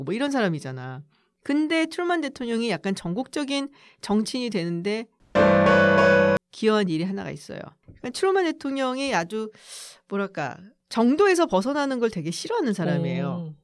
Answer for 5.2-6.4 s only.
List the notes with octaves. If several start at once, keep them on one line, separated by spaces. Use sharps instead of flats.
G2 E3 A3 C5 D5
B4 C#5
B4 C#5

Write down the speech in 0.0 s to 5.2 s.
뭐 이런 사람이잖아. 근데 트루만 대통령이 약간 전국적인 정치인이 되는데